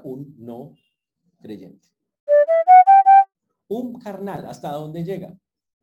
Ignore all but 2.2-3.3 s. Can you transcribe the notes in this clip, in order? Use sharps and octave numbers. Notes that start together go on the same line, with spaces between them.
D5
E5
F#5
G5
G5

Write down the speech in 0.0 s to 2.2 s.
un no creyente.